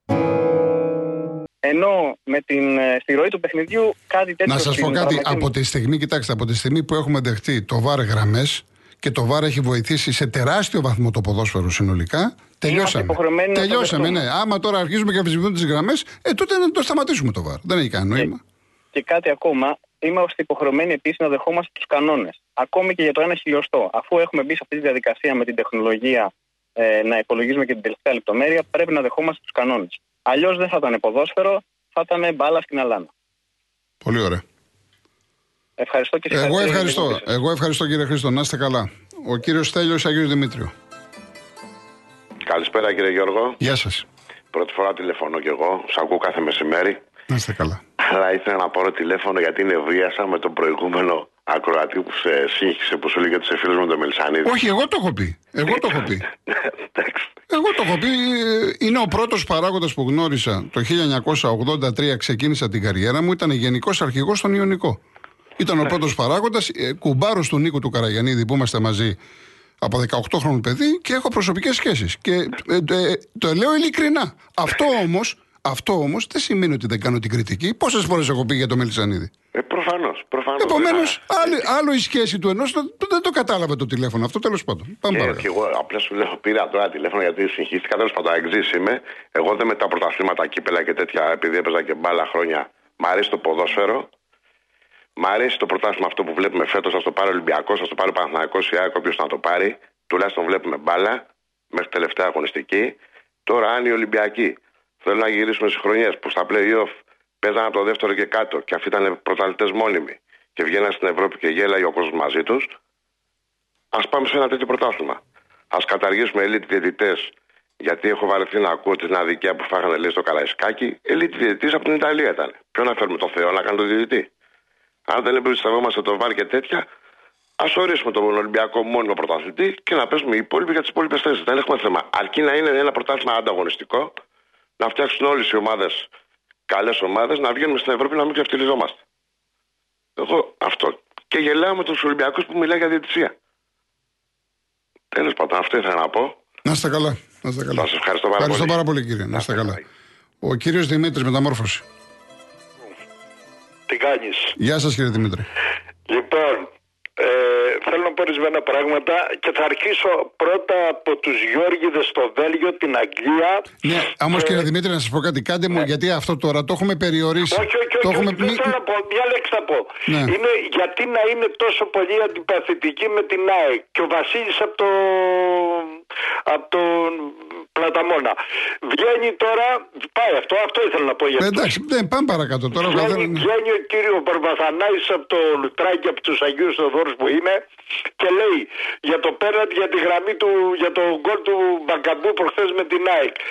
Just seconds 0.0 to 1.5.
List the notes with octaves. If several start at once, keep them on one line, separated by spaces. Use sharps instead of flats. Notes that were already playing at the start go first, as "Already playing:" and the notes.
D#3 E3 B3 C#4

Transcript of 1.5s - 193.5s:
Ενώ με την, ε, στη ροή του παιχνιδιού κάτι τέτοιο. Να σας πω κάτι. Από τη στιγμή, κοιτάξτε, από τη στιγμή που έχουμε δεχτεί το βάρ γραμμές και το ΒΑΡ έχει βοηθήσει σε τεράστιο βαθμό το ποδόσφαιρο συνολικά. Τελειώσαμε. υποχρεωμένοι να το Τελειώσαμε, ναι. δεχτούμε. Άμα τώρα αρχίζουμε και αμφισβητούμε τις γραμμές, ε, τότε να το σταματήσουμε το ΒΑΡ. Δεν έχει κανένα νόημα. Και κάτι ακόμα, είμαστε υποχρεωμένοι επίσης να δεχόμαστε τους κανόνες. Ακόμη και για το ένα χιλιοστό. Αφού έχουμε μπει σε αυτή τη διαδικασία με την τεχνολογία ε, να υπολογίζουμε και την τελευταία λεπτομέρεια, πρέπει να δεχόμαστε τους κανόνες. Αλλιώς δεν θα ήταν ποδόσφαιρο, θα ήταν μπάλα στην αλάνα. Πολύ ωραία. Ευχαριστώ και Εγώ συγχαρητήρια για την ευχαριστώ. εκπομπή σας. Εγώ ευχαριστώ κύριε Χρήστο. Να είστε καλά. Ο κύριος Στέλιος Αγίου Δημήτριο. Καλησπέρα κύριε Γιώργο. Γεια σας. Πρώτη φορά τηλεφωνώ κι εγώ. Σ' ακούω κάθε μεσημέρι. Να είστε καλά. Αλλά ήθελα να πάρω τηλέφωνο γιατί νευρίασα με τον προηγούμενο ακροατή που σε σύγχυσε που σου λέγε ότι σε φίλος με τον Μελισανίδη. Όχι, εγώ το έχω πει. Εγώ το έχω πει. Εντάξει. Εγώ το έχω πει. ε, Είναι ο πρώτος παράγοντας που γνώρισα. Το 1983 ξεκίνησα την καριέρα μου. Ήταν γενικός αρχηγός στον Ιωνικό. Ήταν ο πρώτος παράγοντας, κουμπάρος του Νίκου του Καραγιανίδη που είμαστε μαζί από 18 χρόνων παιδί και έχω προσωπικές σχέσεις. Και ε, ε, το λέω ειλικρινά. Αυτό όμως αυτό όμως δεν σημαίνει ότι δεν κάνω την κριτική. Πόσες φορές έχω πει για το Μελισανίδη; Ε, προφανώς. Προφανώς. Επομένως, Ε, άλλο η σχέση του ενός δεν το κατάλαβε το τηλέφωνο. Αυτό τέλος πάντων. Πάμε Και, παρακάτω. και εγώ απλά σου λέω πήρα τώρα τηλέφωνο γιατί συγχύστηκα. Τέλος πάντων, εξή είμαι. Εγώ δεν με τα πρωταθλήματα κύπελα και τέτοια, επειδή έπαιζα και μπάλα χρόνια. Μ' αρέσει το ποδόσφαιρο. Μ' αρέσει το πρωτάθλημα αυτό που βλέπουμε φέτος. Α το πάρει ο Ολυμπιακός, α το πάρει ο Παναθυνακό ή ΑΕΚ, όποιος να το πάρει. Τουλάχιστον βλέπουμε μπάλα μέχρι τελευταία αγωνιστική. Τώρα, αν οι Ολυμπιακοί θέλουν να γυρίσουμε στις χρονιές που στα playoff παίζαν από το δεύτερο και κάτω και αυτοί ήταν πρωταθλητές μόνιμοι και βγαίναν στην Ευρώπη και γέλαγε ο κόσμος μαζί τους, Α πάμε σε ένα τέτοιο πρωτάθλημα. Α καταργήσουμε elite διαιτητές, γιατί έχω βαρεθεί να ακούω την αδικία που φάγανε λέει στο Καραϊσκάκι. Elite διαιτητής από την Ιταλία ήταν. Ποιο να φέρουμε το Θεό να κάνει το διαιτητή; Αν δεν εμπιστευόμαστε το βάρ και τέτοια, ας ορίσουμε τον Ολυμπιακό μόνιμο πρωταθλητή και να παίζουμε οι υπόλοιποι για τις υπόλοιπες θέσεις. Δεν έχουμε θέμα. Αρκεί να είναι ένα πρωτάθλημα ανταγωνιστικό, να φτιάξουν όλες οι ομάδες καλές ομάδες, να βγαίνουμε στην Ευρώπη να μην ξεφτυλιζόμαστε. Εγώ αυτό. Και γελάω με τους Ολυμπιακούς που μιλάει για διαιτησία. Τέλος πάντων, αυτό ήθελα να πω. Να είστε καλά. Να είστε καλά. Σας ευχαριστώ πάρα Ευχαριστώ πολύ. πάρα πολύ, κύριε. Να είστε Να είστε καλά. Ο κύριος Δημήτρης, μεταμόρφωση. Τι κάνεις; Γεια σας, κύριε Δημήτρη. Λοιπόν, ε, θέλω να πω ορισμένα πράγματα και θα αρχίσω πρώτα από τους Γιώργιδες στο Βέλγιο, την Αγγλία. Ναι, όμως Και- κύριε Δημήτρη, να σας πω κάτι. Κάντε μου, γιατί αυτό τώρα το έχουμε περιορίσει. Όχι, όχι, το όχι, έχουμε... όχι, δεν μη- θέλω να πω, μια λέξη θα πω. Ναι. Είναι γιατί να είναι τόσο πολύ αντιπαθητική με την ΑΕΚ και ο Βασίλης από το, από τον Πλαταμόνα. Βγαίνει τώρα, πάει αυτό, αυτό ήθελα να πω για Ε, αυτούς. εντάξει, δεν πάμε παρακάτω τώρα. ο Βγαίνει, καθένας- βγαίνει ο κύριο Παρβαθανάης από το Λουτράκι από τους Αγίους Θεοδόρους που είναι και λέει για το πέραντι για τη γραμμή του, για το γκολ του Μπαγκαμπού προχθές με την ΑΕΚ.